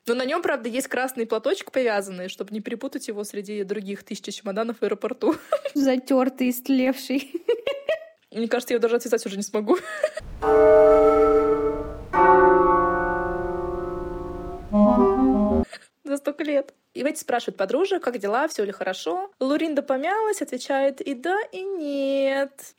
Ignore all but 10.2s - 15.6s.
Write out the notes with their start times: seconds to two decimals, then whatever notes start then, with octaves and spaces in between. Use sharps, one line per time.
10.42 D#3 D4 E4 A4
12.13 F3 F#3 D4 F#4
14.72 G#3
14.86 B3
14.98 G4
15.17 C4
15.33 G#3
15.49 D#2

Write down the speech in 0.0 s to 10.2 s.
Но на нем, правда, есть красный платочек повязанный, чтобы не перепутать его среди других тысяч чемоданов в аэропорту. Затертый, истлевший. Мне кажется, я его даже отвязать уже не смогу